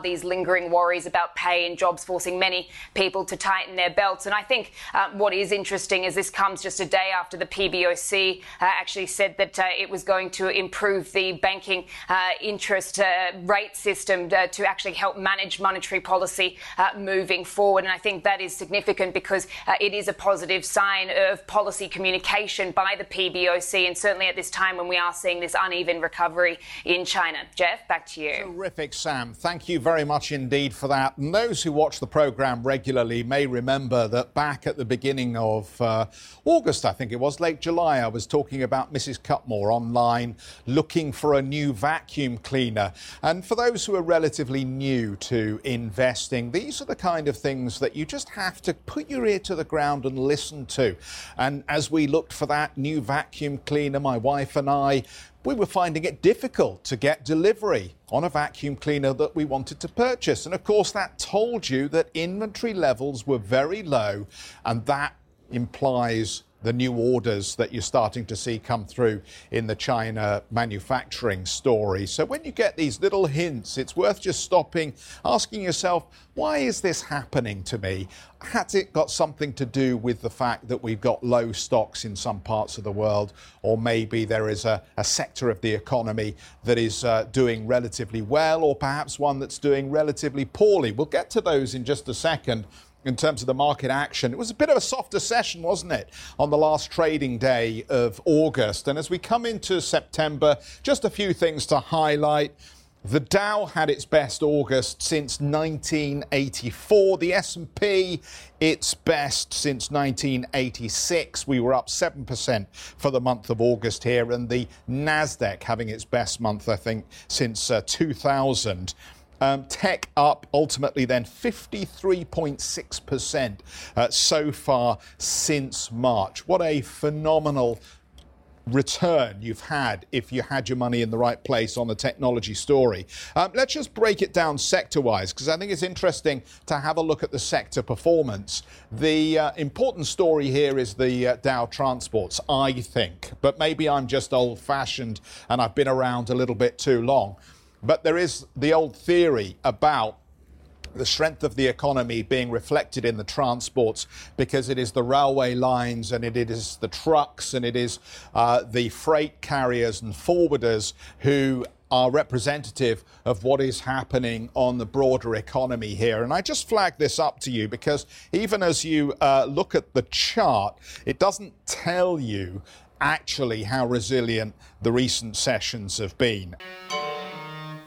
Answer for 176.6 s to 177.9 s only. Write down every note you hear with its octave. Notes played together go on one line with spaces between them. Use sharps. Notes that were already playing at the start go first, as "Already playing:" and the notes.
Already playing: F#3
F#3 A4 D5 F#5 C6
D#3
F#3
F#3
D#3